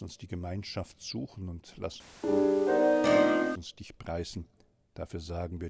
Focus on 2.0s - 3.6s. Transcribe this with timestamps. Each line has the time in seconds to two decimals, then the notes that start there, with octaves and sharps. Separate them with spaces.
2.24 G3 D4 G#4
2.67 B3 D#4 A#4 C5 D5 F#5
3.04 F3 C4 D4 D#5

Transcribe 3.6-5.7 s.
uns dich preisen. Dafür sagen wir